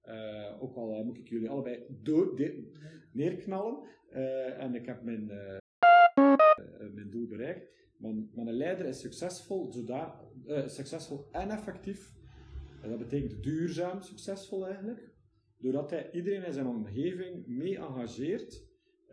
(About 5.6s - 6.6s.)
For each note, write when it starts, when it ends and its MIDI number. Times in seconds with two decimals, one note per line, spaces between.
5.83 6.06 77
6.17 6.35 61
6.39 6.52 75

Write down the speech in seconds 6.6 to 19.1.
mijn doel bereikt. Maar, maar, een leider is succesvol, succesvol en effectief. En dat betekent duurzaam succesvol eigenlijk. Doordat hij iedereen in zijn omgeving mee engageert,